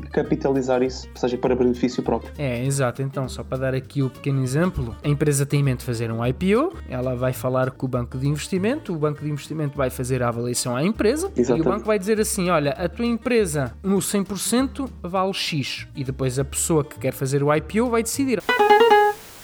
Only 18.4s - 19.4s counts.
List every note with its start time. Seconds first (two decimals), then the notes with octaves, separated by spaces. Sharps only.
18.49 B4
18.59 G#4
18.70 G#4
18.80 A#4
18.90 G#4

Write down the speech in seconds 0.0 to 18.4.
capitalizar isso, seja para benefício próprio. É, exato. Então, só para dar aqui o pequeno exemplo, a empresa tem em mente fazer um IPO, ela vai falar com o banco de investimento, o banco de investimento vai fazer a avaliação à empresa Exatamente. e o banco vai dizer assim: olha, a tua empresa no 100% vale X. E depois a pessoa que quer fazer o IPO vai decidir: